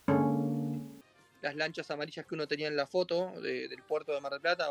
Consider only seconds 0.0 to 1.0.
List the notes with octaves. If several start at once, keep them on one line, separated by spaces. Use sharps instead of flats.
D3 G#3 A#3 C#4 A4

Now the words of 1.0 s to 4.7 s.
las lanchas amarillas que uno tenía en la foto del puerto de Mar del Plata